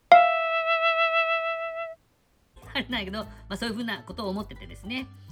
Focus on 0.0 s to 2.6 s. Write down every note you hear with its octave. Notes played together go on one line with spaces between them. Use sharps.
E5 F5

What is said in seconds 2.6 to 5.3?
あれなんやけど、まあそういうふうなことを思っててですね。